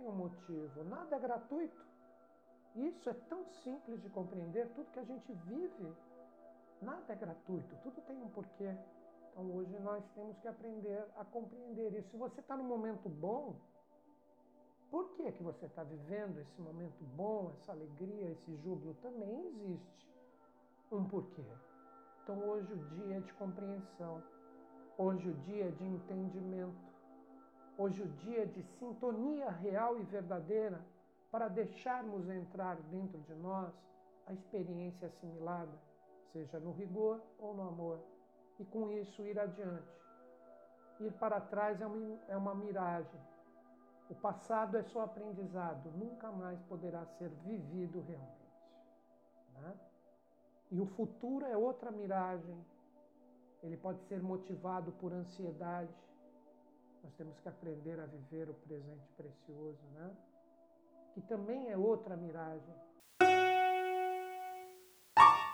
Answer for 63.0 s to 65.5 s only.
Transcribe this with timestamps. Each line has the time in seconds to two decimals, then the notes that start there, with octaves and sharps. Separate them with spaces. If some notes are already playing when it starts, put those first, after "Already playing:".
63.21 F#4
65.17 A5 A#5 C#6 D6